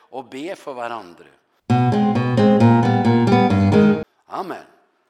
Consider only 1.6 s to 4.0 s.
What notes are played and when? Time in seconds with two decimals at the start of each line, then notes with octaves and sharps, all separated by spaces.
1.70 B2
1.92 G#3 C4
2.15 B2
2.37 G#3 C4
2.60 A#2
2.83 G3 B3
3.05 A#2
3.27 G3 B3
3.50 G2
3.72 D#3 G#3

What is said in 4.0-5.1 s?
Amen.